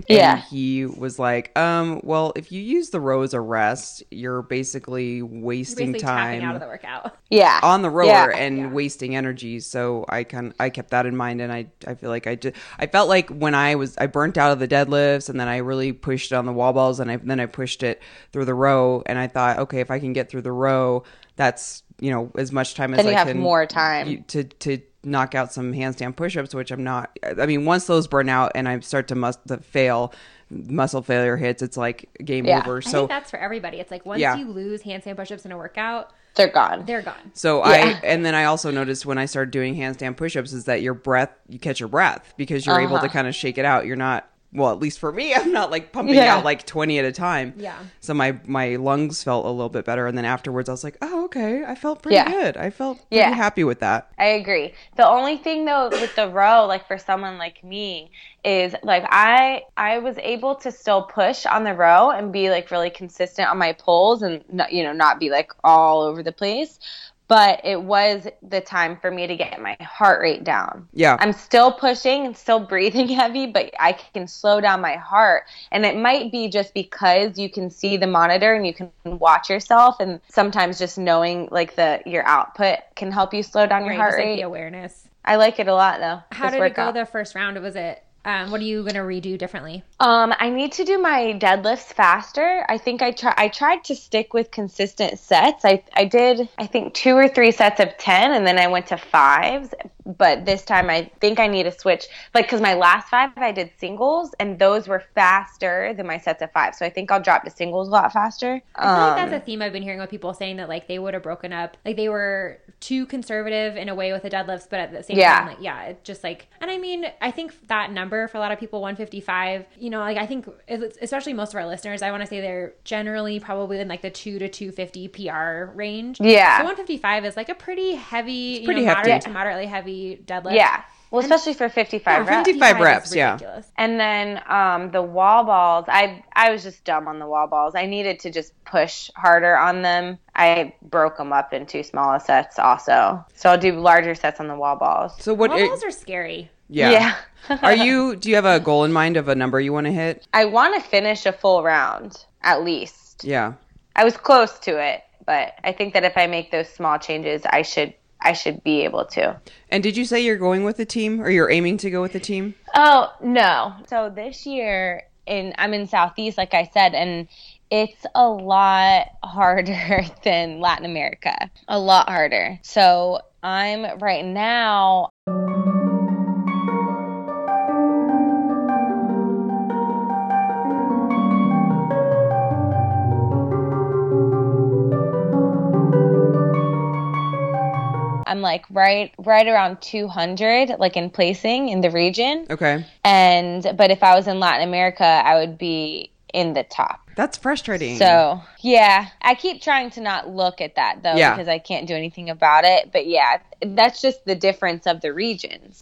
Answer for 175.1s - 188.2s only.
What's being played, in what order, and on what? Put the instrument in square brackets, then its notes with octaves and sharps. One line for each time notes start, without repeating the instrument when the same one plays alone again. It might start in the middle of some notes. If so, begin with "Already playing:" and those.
[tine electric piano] F#3 [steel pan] D5
[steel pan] C#6
[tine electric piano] G3
[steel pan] D5
[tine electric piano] C#4
[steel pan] A#4
A#5
A#5
C#6
A#4
D5
A#4
D5
G5
[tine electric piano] D4 [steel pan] D5
[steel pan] A#4
[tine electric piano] B3
[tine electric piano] C#4 [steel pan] G5
[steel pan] G5
[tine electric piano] B3 [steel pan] D5
[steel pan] G5
[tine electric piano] A#3
[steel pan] G4
[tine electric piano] G3
[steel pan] A#4
A#4
G5
A#4
A#4
G5
G5
A#4
[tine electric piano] C#4
[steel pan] A#4
[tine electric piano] B3
[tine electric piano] A#3 [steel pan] C#6
[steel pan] C#6
[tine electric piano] G3
[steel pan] C#6
[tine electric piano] E3
[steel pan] G5
[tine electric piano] C#3 [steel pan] A#4
[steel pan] C#5
[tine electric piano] B2 [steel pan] C#5
[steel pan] G5
[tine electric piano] G2 [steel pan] D4
[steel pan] G5
[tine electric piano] A#2
[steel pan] G5
[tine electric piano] B2
[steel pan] A#4
[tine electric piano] C#3 [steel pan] C#4
[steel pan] G4
G4
G4
[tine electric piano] B2 [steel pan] C#4
[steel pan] G4
[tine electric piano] B2
[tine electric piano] C#3 [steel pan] C#4
[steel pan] B4
[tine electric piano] E3 [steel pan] D5
[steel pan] B4
[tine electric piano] F#3
[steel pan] C#4
[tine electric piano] E3
[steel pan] C#4
[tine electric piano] D3 [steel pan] G4
[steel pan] B4
[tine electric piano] D3 [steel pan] D5
[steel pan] D5
C#6
A#4
C#6
C#6
[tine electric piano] C#3 [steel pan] C#5
[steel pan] G5
[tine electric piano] B2 [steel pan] C#6
[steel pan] A#4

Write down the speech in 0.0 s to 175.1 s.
Mm-hmm. Yeah. and he was like, um, well, if you use the row as a rest, you're basically wasting Basically time tapping out of the workout. yeah, on the rower Yeah. and wasting energy. So I can I kept that in mind, and I I feel like I did. I felt like when I was I burnt out of the deadlifts, and then I really pushed it on the wall balls, and I then I pushed it through the row, and I thought, okay, if I can get through the row, that's you know as much time as Then you I have can more time. to to knock out some handstand push-ups, which I'm not. I mean, once those burn out and I start to must to fail, muscle failure hits, it's like game Yeah. over. I So think that's for everybody. It's like once Yeah. you lose handstand push-ups in a workout, they're gone. they're gone. So Yeah. I and then I also noticed when I started doing handstand push-ups is that your breath you catch your breath because you're able to Uh-huh. kind of shake it out. You're not well, at least for me, I'm not like pumping Yeah. out like 20 at a time. Yeah. So my my lungs felt a little bit better and then afterwards I was like, "Oh, okay. I felt pretty Yeah. good. I felt pretty Yeah. happy with that." I agree. The only thing though with the row, like for someone like me, is like I I was able to still push on the row and be like really consistent on my pulls and not, you know not be like all over the place. But it was the time for me to get my heart rate down. Yeah. I'm still pushing and still breathing heavy, but I can slow down my heart. And it might be just because you can see the monitor and you can watch yourself and sometimes just knowing like the your output can help you slow down your Right, heart just like rate. the awareness. I like it a lot though. How this did it go the first round? Was it? Um, what are you gonna redo differently? Um, I need to do my deadlifts faster. I think I try. I tried to stick with consistent sets. I I did. I think two or three sets of ten, and then I went to fives. But this time, I think I need to switch. Like, because my last five I did singles, and those were faster than my sets of five. So I think I'll drop to singles a lot faster. I feel like Um, that's a theme I've been hearing with people saying that like they would have broken up, like they were too conservative in a way with the deadlifts, but at the same Yeah. time, like yeah, it's just like, and I mean, I think that number for a lot of people, 155, you know, like I think, especially most of our listeners, I want to say they're generally probably in like the two to 250 PR range. Yeah. So 155 is like a pretty heavy, you pretty know, hefty. moderate to moderately heavy deadlift. yeah. Well, especially for fifty-five reps. 55 is reps, yeah. And then um, the wall balls, I I was just dumb on the wall balls. I needed to just push harder on them. I broke them up into smaller sets also. So I'll do larger sets on the wall balls. So what Wall it- balls are scary. yeah. Yeah. Are you do you have a goal in mind of a number you want to hit? I want to finish a full round at least. Yeah. I was close to it, but I think that if I make those small changes, I should I should be able to. And did you say you're going with the team or you're aiming to go with the team? Oh no! So this year in I'm in Southeast, like I said, and it's a lot harder than Latin America. A lot harder. So I'm right now.